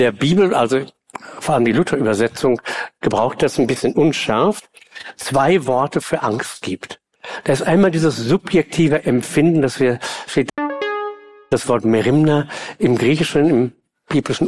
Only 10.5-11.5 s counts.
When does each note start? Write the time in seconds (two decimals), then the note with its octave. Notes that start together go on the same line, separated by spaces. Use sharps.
10.58 D4
10.70 C#5
10.82 G#4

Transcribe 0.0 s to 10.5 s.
der Bibel, also vor allem die Luther-Übersetzung gebraucht das ein bisschen unscharf, zwei Worte für Angst gibt. Da ist einmal dieses subjektive Empfinden, das wir, steht